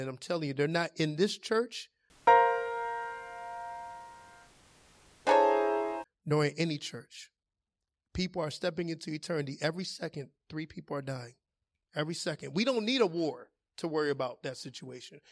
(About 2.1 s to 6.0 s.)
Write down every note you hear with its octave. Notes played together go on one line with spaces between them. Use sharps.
A#4 C5 F5 A#5
D4 E4 G#4 A4 C5 C#5 G#5 A#5